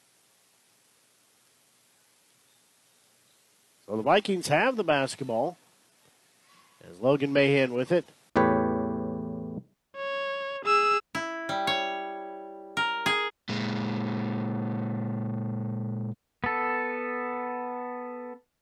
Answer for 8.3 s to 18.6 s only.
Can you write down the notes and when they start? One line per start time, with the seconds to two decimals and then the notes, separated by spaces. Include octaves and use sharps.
8.36 E2 A2 G4 B4 C#5
9.96 C#5
10.65 G#4 E6
11.15 E4
11.49 G3
11.67 C#5
12.77 A#4
13.06 G#4
13.49 A#2 G#3
16.44 B3 A4